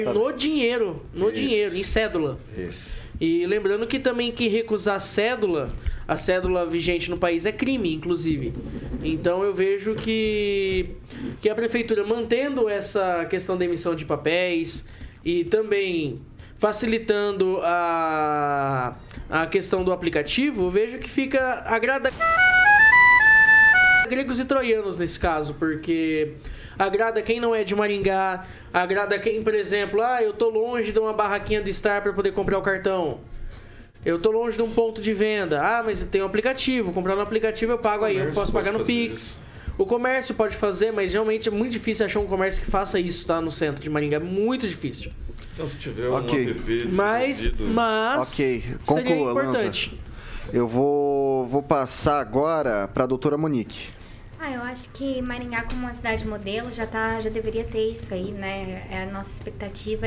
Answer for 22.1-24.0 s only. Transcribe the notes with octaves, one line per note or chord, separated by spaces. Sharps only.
E5
F#5
F#5
G#5
A5
B5
A5
A5
F#5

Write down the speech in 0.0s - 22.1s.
no Exatamente. dinheiro. No Isso. dinheiro, em cédula. Isso. E lembrando que também que recusar cédula, a cédula vigente no país é crime, inclusive. Então eu vejo que, que a prefeitura mantendo essa questão da emissão de papéis e também facilitando a, a questão do aplicativo, vejo que fica agrada